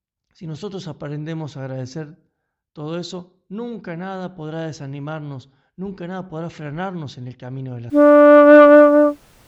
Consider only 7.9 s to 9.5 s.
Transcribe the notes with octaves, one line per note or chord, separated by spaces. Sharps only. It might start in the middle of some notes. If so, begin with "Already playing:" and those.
D4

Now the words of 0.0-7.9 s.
si nosotros aprendemos a agradecer todo eso, nunca nada podrá desanimarnos, nunca nada podrá frenarnos en el camino de la